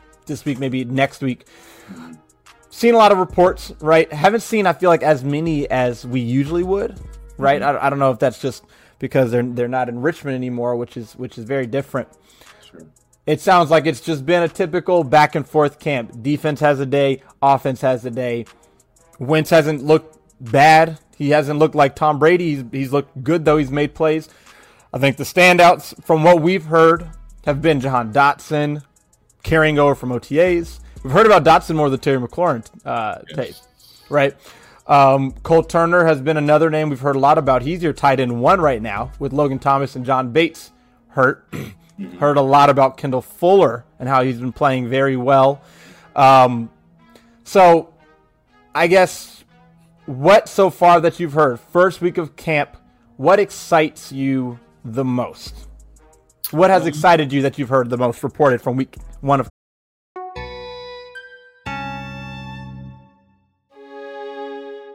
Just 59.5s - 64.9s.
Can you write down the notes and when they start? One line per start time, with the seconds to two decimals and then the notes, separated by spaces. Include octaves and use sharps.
60.16 F#4
60.36 B1 B4 A5 C#7
61.15 G6
61.66 C2 F#2 C#4 A5
63.75 C#4 G#4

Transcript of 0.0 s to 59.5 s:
this week, maybe next week. Seen a lot of reports, right? Haven't seen, I feel like, as many as we usually would, right? Mm-hmm. I, I don't know if that's just because they're they're not in Richmond anymore, which is which is very different. Sure. It sounds like it's just been a typical back and forth camp. Defense has a day, offense has a day. Wentz hasn't looked bad. He hasn't looked like Tom Brady. He's, he's looked good, though. He's made plays. I think the standouts from what we've heard have been Jahan Dotson carrying over from OTAs. We've heard about Dotson more than Terry McLaurin uh, yes. tape, right? Um, Cole Turner has been another name we've heard a lot about. He's your tight end one right now with Logan Thomas and John Bates hurt. heard a lot about Kendall Fuller and how he's been playing very well. Um, so I guess what so far that you've heard, first week of camp, what excites you the most? What has um, excited you that you've heard the most reported from week one of